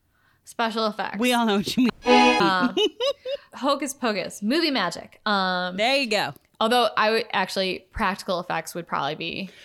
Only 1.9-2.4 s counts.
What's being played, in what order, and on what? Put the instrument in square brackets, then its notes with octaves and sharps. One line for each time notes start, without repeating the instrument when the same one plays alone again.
[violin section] B3 D#4 G#4 G#5